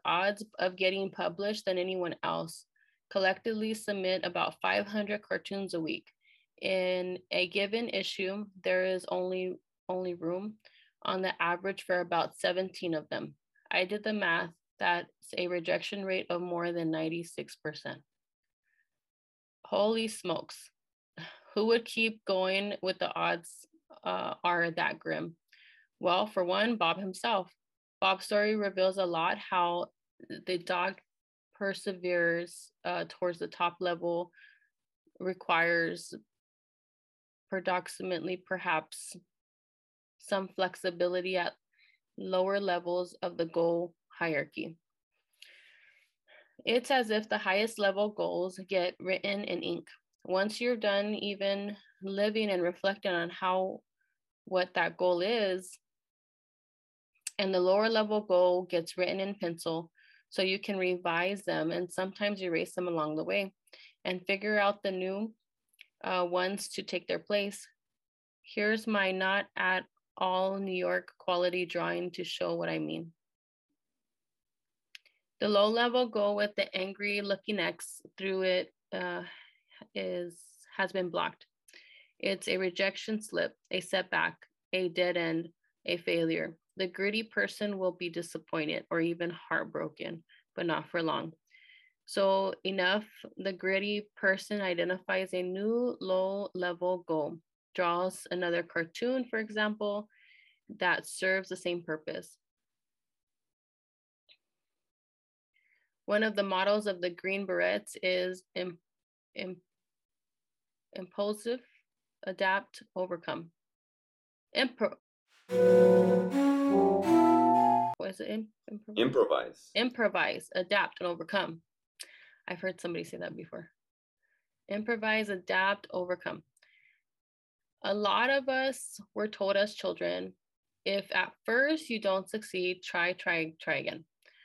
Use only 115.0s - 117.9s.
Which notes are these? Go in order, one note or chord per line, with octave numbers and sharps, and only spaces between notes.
A2 F3 F#3 B4
C#4
F#2 G3
B2 E4 F5 A5
G#5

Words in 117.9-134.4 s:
was it Im, improvise? improvise? Improvise, adapt, and overcome. I've heard somebody say that before. Improvise, adapt, overcome. A lot of us were told as children if at first you don't succeed, try, try, try again.